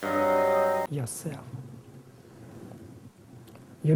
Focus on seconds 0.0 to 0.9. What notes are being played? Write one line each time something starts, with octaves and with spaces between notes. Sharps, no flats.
G2 F#3 C4 C#5 D#5 F5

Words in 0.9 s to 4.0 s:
yourself. You